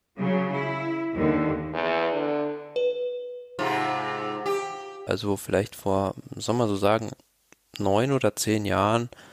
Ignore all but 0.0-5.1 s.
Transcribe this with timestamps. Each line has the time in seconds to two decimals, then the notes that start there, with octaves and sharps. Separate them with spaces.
0.20 C#3 F#3
0.53 E4
1.16 D#2 D3
1.73 E2
2.13 D3
2.76 B4
3.59 G#2 C3 F4
4.46 G4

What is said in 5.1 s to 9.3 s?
Also vielleicht vor, soll man so sagen, neun oder zehn Jahren